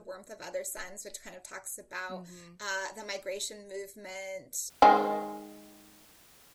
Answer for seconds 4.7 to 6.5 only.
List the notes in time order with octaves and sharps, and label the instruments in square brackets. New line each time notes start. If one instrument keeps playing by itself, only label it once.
[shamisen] D#3 G#3